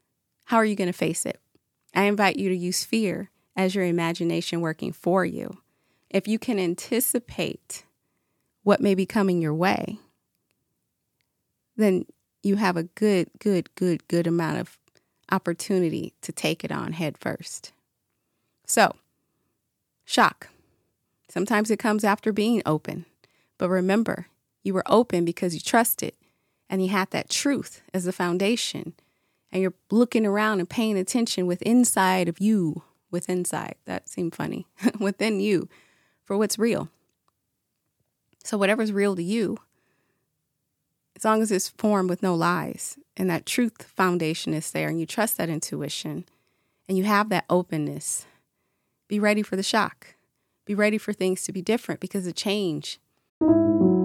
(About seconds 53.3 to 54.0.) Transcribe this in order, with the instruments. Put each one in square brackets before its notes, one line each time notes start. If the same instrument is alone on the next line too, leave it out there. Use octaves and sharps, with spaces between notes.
[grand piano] D#4
G#2 E4
G#2
F#3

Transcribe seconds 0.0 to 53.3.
How are you going to face it? I invite you to use fear as your imagination working for you. If you can anticipate what may be coming your way, then you have a good, good, good, good amount of opportunity to take it on head first. So, shock. Sometimes it comes after being open. But remember, you were open because you trusted and you had that truth as the foundation. And you're looking around and paying attention with inside of you, with inside. That seemed funny. Within you for what's real. So, whatever's real to you, as long as it's formed with no lies and that truth foundation is there and you trust that intuition and you have that openness, be ready for the shock. Be ready for things to be different because the change,